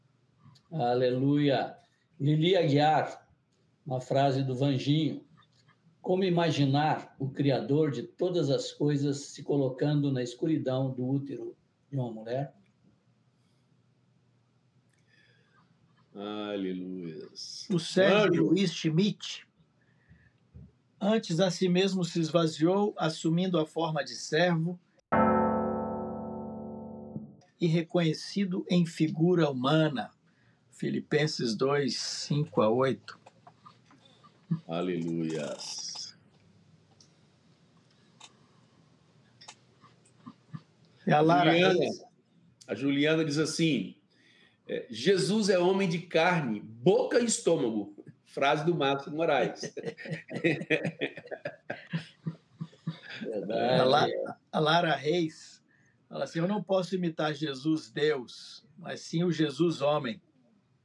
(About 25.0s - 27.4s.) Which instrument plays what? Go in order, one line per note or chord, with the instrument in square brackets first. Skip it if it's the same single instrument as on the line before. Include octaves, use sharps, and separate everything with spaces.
[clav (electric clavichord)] D2 G2 F#3 A3 C4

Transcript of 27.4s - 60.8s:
e reconhecido em figura humana. Filipenses 2, 5 a 8. Aleluia. E a Lara Juliana, a Juliana diz assim: é, Jesus é homem de carne, boca e estômago. Frase do Márcio Moraes. a, La- a Lara Reis fala assim: Eu não posso imitar Jesus Deus, mas sim o Jesus homem.